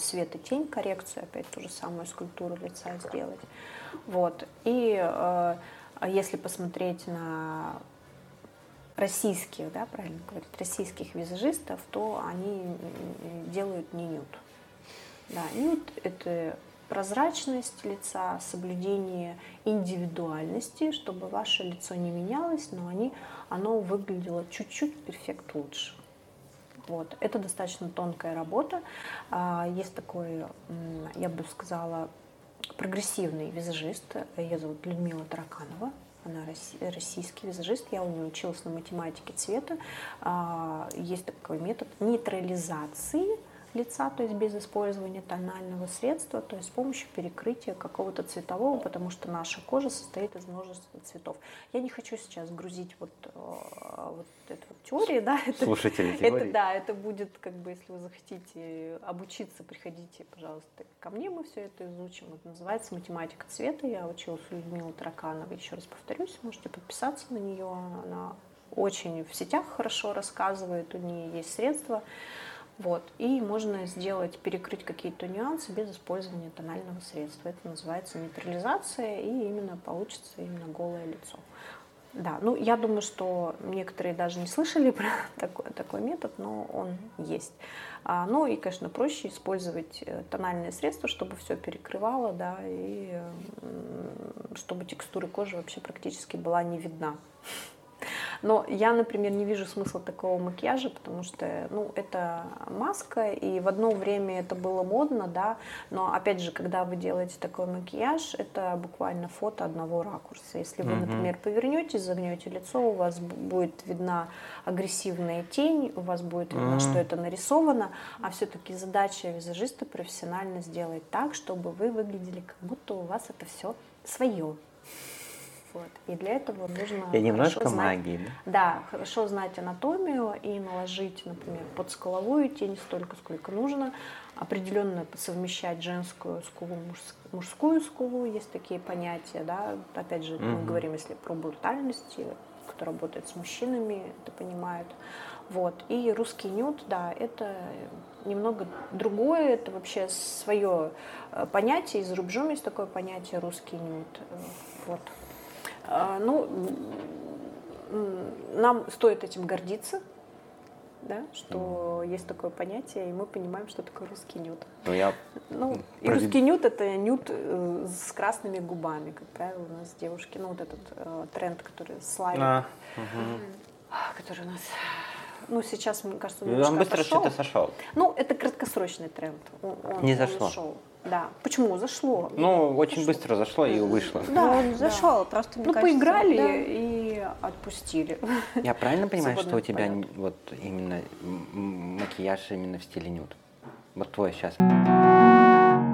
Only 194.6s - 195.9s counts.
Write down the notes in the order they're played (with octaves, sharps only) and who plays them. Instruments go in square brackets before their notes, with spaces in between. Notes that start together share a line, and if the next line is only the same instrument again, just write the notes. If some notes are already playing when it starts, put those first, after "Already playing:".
Already playing: [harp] B2 F#3 C#4
E2
[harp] E2 [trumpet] F#4
[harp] B2
A#3
D#4
D#2
C#3